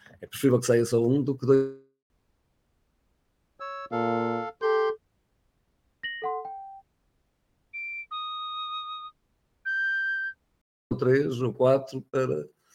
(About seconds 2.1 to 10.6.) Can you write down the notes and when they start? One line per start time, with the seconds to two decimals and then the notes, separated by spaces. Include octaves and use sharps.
3.60 C#5 E6
3.92 A#2 A4 F5
4.62 G4 A4 C6 G6
6.03 A#6 F#7
6.22 A4 F#5 C6
6.45 G5
7.74 D7
8.11 D#6
9.66 G6